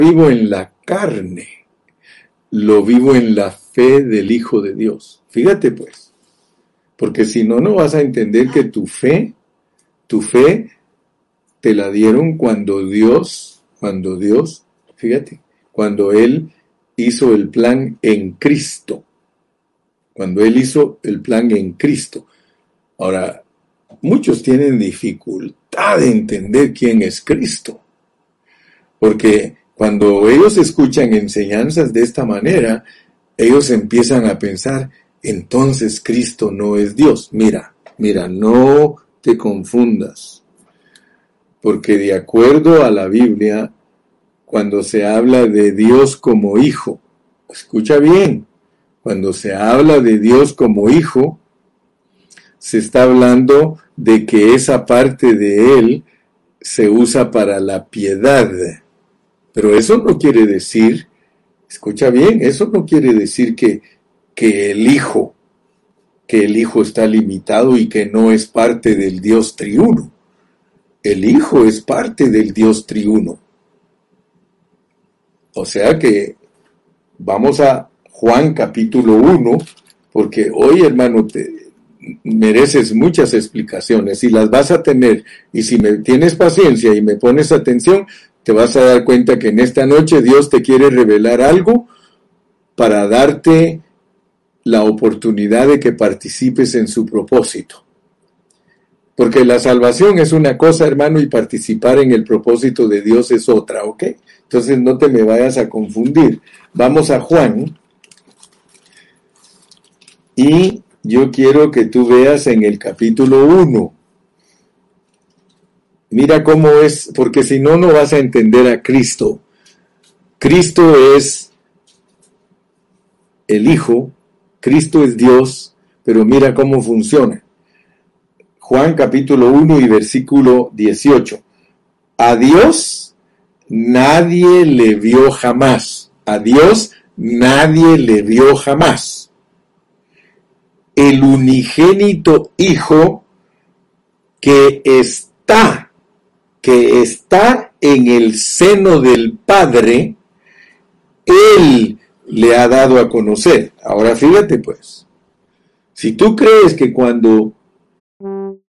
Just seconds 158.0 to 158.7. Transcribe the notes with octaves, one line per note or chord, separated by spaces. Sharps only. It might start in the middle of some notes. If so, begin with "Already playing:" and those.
G3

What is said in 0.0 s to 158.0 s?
vivo en la carne, lo vivo en la fe del Hijo de Dios. Fíjate pues, porque si no, no vas a entender que tu fe, tu fe te la dieron cuando Dios, cuando Dios, fíjate, cuando Él hizo el plan en Cristo. Cuando Él hizo el plan en Cristo. Ahora, muchos tienen dificultad de entender quién es Cristo. Porque cuando ellos escuchan enseñanzas de esta manera, ellos empiezan a pensar, entonces Cristo no es Dios. Mira, mira, no te confundas. Porque de acuerdo a la Biblia, cuando se habla de Dios como hijo. Escucha bien, cuando se habla de Dios como hijo, se está hablando de que esa parte de Él se usa para la piedad. Pero eso no quiere decir, escucha bien, eso no quiere decir que, que el Hijo, que el Hijo está limitado y que no es parte del Dios triuno. El Hijo es parte del Dios triuno. O sea que vamos a Juan capítulo 1, porque hoy hermano te mereces muchas explicaciones y las vas a tener. Y si me tienes paciencia y me pones atención, te vas a dar cuenta que en esta noche Dios te quiere revelar algo para darte la oportunidad de que participes en su propósito. Porque la salvación es una cosa, hermano, y participar en el propósito de Dios es otra, ¿ok? Entonces no te me vayas a confundir. Vamos a Juan. Y yo quiero que tú veas en el capítulo 1. Mira cómo es, porque si no, no vas a entender a Cristo. Cristo es el Hijo, Cristo es Dios, pero mira cómo funciona. Juan capítulo 1 y versículo 18. A Dios nadie le vio jamás. A Dios nadie le vio jamás. El unigénito Hijo que está que está en el seno del Padre, Él le ha dado a conocer. Ahora fíjate pues, si tú crees que cuando